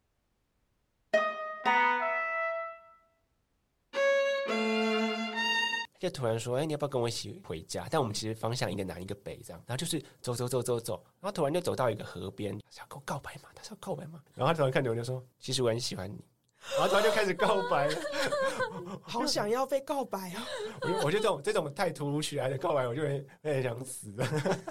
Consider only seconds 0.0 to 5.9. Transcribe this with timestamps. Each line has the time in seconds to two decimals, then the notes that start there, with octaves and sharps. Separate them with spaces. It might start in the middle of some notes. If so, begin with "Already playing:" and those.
1.14 D#5 D#6
1.66 B3 A#5
2.02 E5
3.94 C#5
4.47 A3 F5
5.35 A#5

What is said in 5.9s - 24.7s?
就突然说：“哎、欸，你要不要跟我一起回家？”但我们其实方向一个南一个北，这样。然后就是走走走走走，然后突然就走到一个河边，想跟我告白嘛？他是要告白嘛？然后他突然看着我就说：“其实我很喜欢你。”然后突然就开始告白了，好想要被告白啊！我我觉得这种这种太突如其来的告白，我就很很想死了。